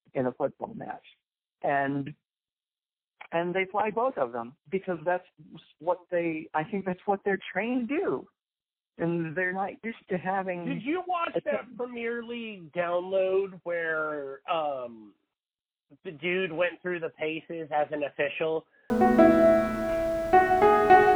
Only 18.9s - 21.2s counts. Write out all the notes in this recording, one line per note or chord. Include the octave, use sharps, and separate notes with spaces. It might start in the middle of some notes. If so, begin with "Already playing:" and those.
Already playing: A3 B3
F#4
E4
F#4
G#4
F#4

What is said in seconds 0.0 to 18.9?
in a football match. And and they fly both of them because that's what they I think that's what they're trained to do. And they're not used to having Did you watch that Premier League download where um the dude went through the paces as an official